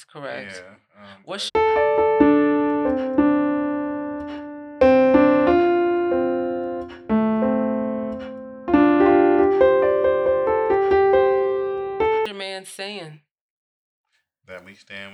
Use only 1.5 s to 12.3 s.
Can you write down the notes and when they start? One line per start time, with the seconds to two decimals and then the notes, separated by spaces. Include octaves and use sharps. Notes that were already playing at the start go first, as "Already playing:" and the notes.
1.55 A4
1.76 D5
1.98 A4
2.20 D4
2.85 C4
3.18 D4
4.81 C4
5.14 D4
5.47 F4
6.11 C4
7.09 A3
7.42 C4
8.68 F4
8.74 D4
9.00 G4
9.06 F4
9.39 G4
9.61 C5
9.82 D5
10.04 C5
10.26 C5
10.47 A4
10.70 G4
10.91 G4
11.13 C5
12.00 A4